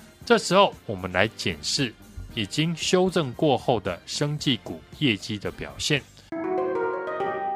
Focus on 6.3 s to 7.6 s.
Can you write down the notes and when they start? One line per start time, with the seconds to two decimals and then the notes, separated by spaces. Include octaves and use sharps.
6.32 E4
6.44 F#4
6.58 C5
6.75 A#4
6.93 C#5
7.07 D#5
7.20 G4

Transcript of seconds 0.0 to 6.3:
这时候我们来检视已经修正过后的生技股业绩的表现，